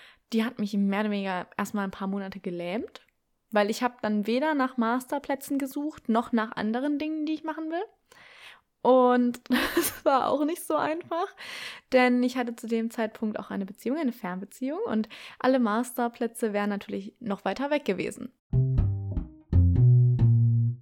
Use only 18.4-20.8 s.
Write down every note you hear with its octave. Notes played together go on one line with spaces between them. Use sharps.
C3
G2
D#4
F2
B2
A#2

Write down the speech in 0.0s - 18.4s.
die hat mich mehr oder weniger erstmal ein paar Monate gelähmt, weil ich habe dann weder nach Masterplätzen gesucht, noch nach anderen Dingen, die ich machen will. Und das war auch nicht so einfach, denn ich hatte zu dem Zeitpunkt auch eine Beziehung, eine Fernbeziehung und alle Masterplätze wären natürlich noch weiter weg gewesen.